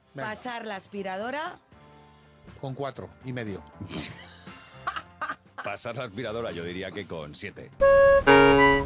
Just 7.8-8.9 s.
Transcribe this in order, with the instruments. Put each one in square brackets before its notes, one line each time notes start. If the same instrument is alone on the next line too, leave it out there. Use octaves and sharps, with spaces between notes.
[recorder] C#5
[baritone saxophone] C#3 [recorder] A#4
[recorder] B5